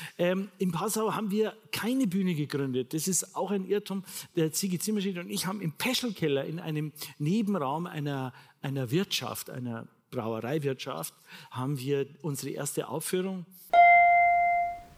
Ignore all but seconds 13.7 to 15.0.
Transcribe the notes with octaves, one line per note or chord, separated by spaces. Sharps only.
F5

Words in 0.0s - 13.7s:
Ähm, in Passau haben wir keine Bühne gegründet. Das ist auch ein Irrtum. Der Ziggy Zimmerschied und ich haben im Peschelkeller in einem Nebenraum einer, einer Wirtschaft, einer Brauereiwirtschaft, haben wir unsere erste Aufführung